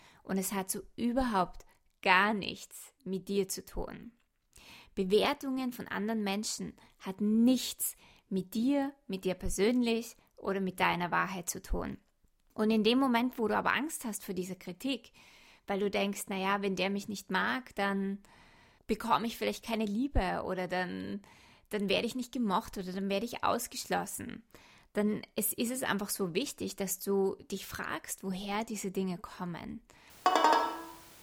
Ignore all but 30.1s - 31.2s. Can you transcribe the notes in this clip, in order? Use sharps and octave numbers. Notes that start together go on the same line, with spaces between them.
F#4
E4
D#4
E4